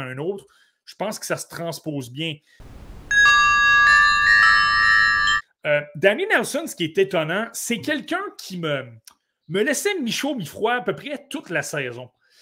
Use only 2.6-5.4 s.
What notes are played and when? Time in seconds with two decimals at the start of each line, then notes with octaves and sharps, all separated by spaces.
3.11 G#6
3.25 D6
3.87 A6
4.27 A#6
4.43 E6
4.83 A6
5.27 G7